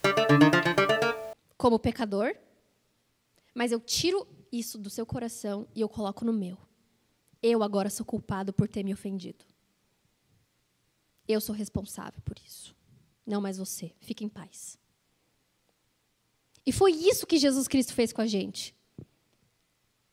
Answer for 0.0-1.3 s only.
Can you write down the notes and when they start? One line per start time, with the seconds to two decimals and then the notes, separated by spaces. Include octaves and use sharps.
0.04 G3
0.17 A3
0.29 D3
0.41 D#3
0.53 F3
0.65 F3
0.78 G3
0.89 A3
1.02 A#3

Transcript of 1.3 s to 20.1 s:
como pecador, mas eu tiro isso do seu coração e eu coloco no meu. Eu agora sou culpado por ter me ofendido. Eu sou responsável por isso. Não mais você. Fique em paz. E foi isso que Jesus Cristo fez com a gente.